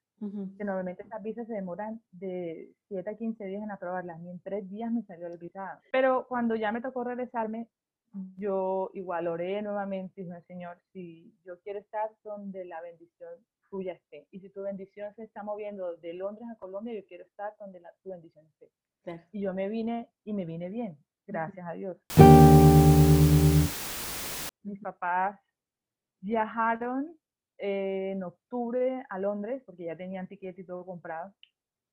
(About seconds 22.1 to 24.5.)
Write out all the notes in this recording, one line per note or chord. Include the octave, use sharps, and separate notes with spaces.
D#2 D3 G4 G5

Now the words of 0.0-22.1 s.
que normalmente estas visas se demoran de 7 a 15 días en aprobarlas, y en 3 días me salió el visado. Pero cuando ya me tocó regresarme, yo igual oré nuevamente y dije, Señor, si yo quiero estar donde la bendición tuya esté, y si tu bendición se está moviendo de Londres a Colombia, yo quiero estar donde la, tu bendición esté. Y yo me vine, y me vine bien, gracias a Dios.